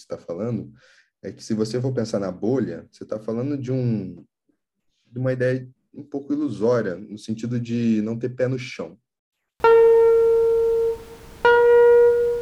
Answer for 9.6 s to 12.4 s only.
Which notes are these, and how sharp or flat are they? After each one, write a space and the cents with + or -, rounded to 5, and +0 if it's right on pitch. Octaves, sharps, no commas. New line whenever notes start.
A#4 -30
A#4 +40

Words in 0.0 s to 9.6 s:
está falando, é que se você for pensar na bolha, você está falando de, um, de uma ideia um pouco ilusória, no sentido de não ter pé no chão.